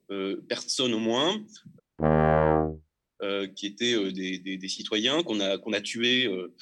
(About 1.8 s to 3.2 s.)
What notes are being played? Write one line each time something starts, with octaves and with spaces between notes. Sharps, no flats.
D#2